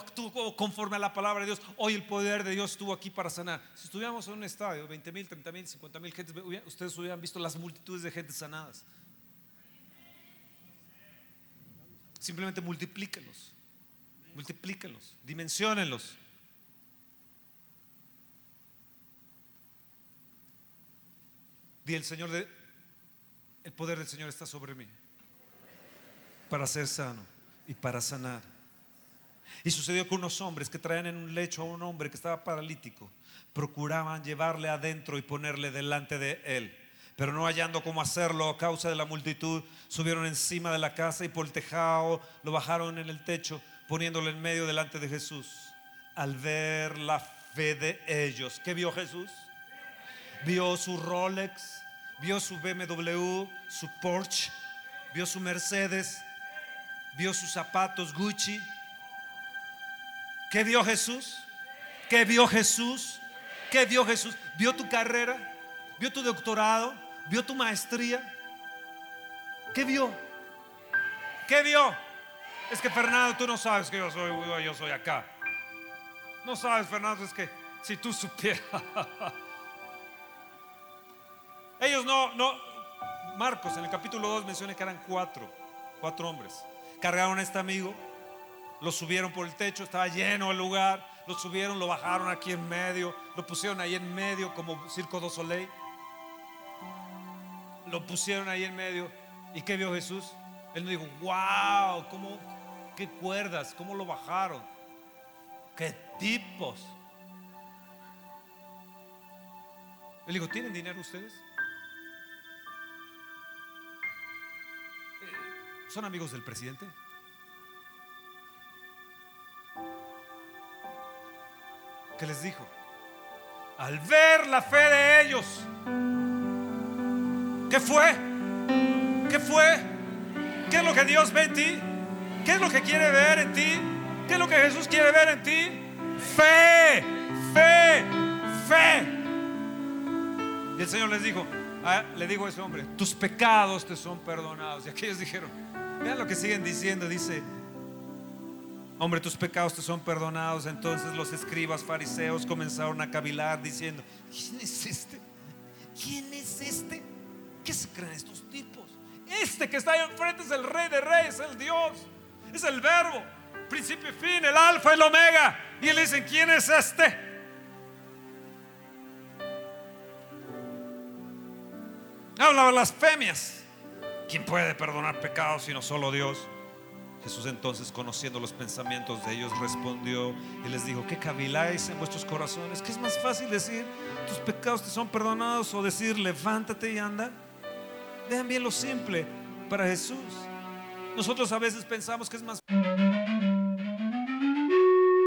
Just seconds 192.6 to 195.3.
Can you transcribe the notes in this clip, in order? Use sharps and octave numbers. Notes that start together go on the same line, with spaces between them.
G3
F#3
G3
G#3
A3
G3
G3
G#3
A3
B3
C4
C#4
D4
F#4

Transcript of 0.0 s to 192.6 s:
actúo conforme a la palabra de Dios. Hoy el poder de Dios estuvo aquí para sanar. Si estuviéramos en un estadio, 20 mil, 30 mil, 50 mil gente, ustedes hubieran visto las multitudes de gente sanadas. Simplemente multiplíquenlos. Multiplíquenlos. Dimensionenlos. Di el Señor de, el poder del Señor está sobre mí para ser sano y para sanar. Y sucedió con unos hombres que traían en un lecho a un hombre que estaba paralítico. Procuraban llevarle adentro y ponerle delante de él pero no hallando cómo hacerlo a causa de la multitud, subieron encima de la casa y por el tejado lo bajaron en el techo, poniéndolo en medio delante de Jesús. Al ver la fe de ellos, ¿qué vio Jesús? Vio su Rolex, vio su BMW, su Porsche, vio su Mercedes, vio sus zapatos Gucci. ¿Qué vio Jesús? ¿Qué vio Jesús? ¿Qué vio Jesús? ¿Vio tu carrera? ¿Vio tu doctorado? vio tu maestría, ¿Qué vio? ¿Qué vio? Es que Fernando, tú no sabes que yo soy, yo soy acá. No sabes, Fernando, es que si tú supieras. Ellos no, no. Marcos en el capítulo 2 menciona que eran cuatro, cuatro hombres. Cargaron a este amigo, lo subieron por el techo, estaba lleno el lugar, lo subieron, lo bajaron aquí en medio, lo pusieron ahí en medio como Circo do Soleil. Lo pusieron ahí en medio. ¿Y qué vio Jesús? Él no dijo, wow, ¿cómo, qué cuerdas, cómo lo bajaron, qué tipos. Él dijo, ¿tienen dinero ustedes? ¿Son amigos del presidente? ¿Qué les dijo? Al ver la fe de ellos, ¿qué fue? ¿Qué fue? ¿Qué es lo que Dios ve en ti? ¿Qué es lo que quiere ver en ti? ¿Qué es lo que Jesús quiere ver en ti? Fe, fe, fe. Y el Señor les dijo, ah, le digo a ese hombre, tus pecados te son perdonados. Y aquellos dijeron, Vean lo que siguen diciendo. Dice, hombre, tus pecados te son perdonados. Entonces los escribas fariseos comenzaron a cavilar diciendo, ¿quién es este? ¿Quién es este? ¿Qué se creen estos tipos? Este que está ahí enfrente es el rey de reyes, el Dios. Es el verbo, principio y fin, el alfa y el omega. Y le dicen, ¿quién es este? Habla blasfemias. ¿Quién puede perdonar pecados sino solo Dios? Jesús entonces, conociendo los pensamientos de ellos, respondió y les dijo, ¿qué caviláis en vuestros corazones? ¿Qué es más fácil decir, tus pecados te son perdonados o decir, levántate y anda? Vean bien lo simple para Jesús. Nosotros a veces pensamos que es más